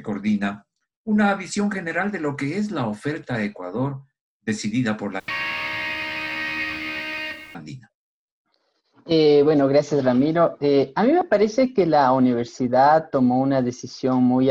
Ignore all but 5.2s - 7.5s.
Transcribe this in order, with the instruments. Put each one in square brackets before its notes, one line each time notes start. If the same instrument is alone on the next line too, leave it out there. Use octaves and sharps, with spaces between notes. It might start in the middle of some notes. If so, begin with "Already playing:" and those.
[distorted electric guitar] D#4 C#5